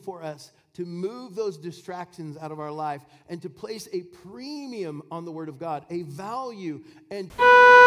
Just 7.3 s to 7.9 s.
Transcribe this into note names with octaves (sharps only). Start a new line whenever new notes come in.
B4